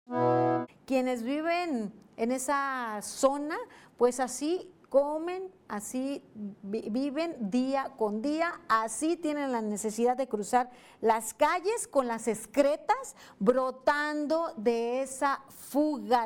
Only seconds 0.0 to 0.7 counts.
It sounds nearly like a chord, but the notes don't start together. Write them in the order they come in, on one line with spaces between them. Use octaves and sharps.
B3 E4 B2